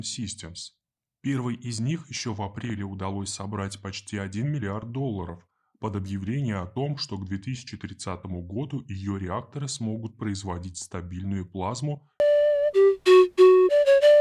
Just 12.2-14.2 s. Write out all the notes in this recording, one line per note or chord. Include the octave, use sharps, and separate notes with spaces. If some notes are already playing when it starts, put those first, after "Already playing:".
Already playing: D5
G4
F#4
F#4
D5
C#5
D5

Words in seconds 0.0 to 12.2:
Systems. Первой из них еще в апреле удалось собрать почти 1 миллиард долларов под объявление о том, что к 2030 году ее реакторы смогут производить стабильную плазму